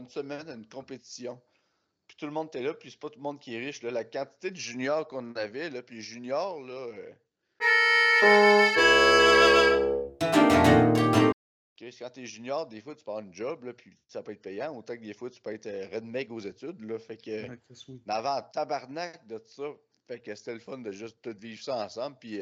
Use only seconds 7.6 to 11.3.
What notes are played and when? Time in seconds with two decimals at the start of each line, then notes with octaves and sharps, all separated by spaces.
7.61 A4 A#4
8.22 G#3
8.76 C#2 E4 C#5
10.21 E3
10.32 A#3 C4 D4 D#4 F4 G4
10.50 F2 B2 A3 A#4 G#5
10.64 A#2 D#3 C5 D#5 F#5
10.95 G4 C#5
11.13 A2 C4 D#4 G4 A#5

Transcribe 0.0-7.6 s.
une semaine à une compétition. Puis tout le monde était là, puis c'est pas tout le monde qui est riche. Là. La quantité de juniors qu'on avait, là, puis juniors, là, euh,